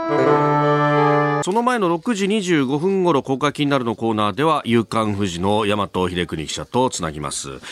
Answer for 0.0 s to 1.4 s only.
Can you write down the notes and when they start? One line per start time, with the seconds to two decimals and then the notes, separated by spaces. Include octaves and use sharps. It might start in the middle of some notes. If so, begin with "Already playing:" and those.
Already playing: E4
0.10 D3
0.18 C3
0.26 D3 A4
0.62 D5
0.96 G#4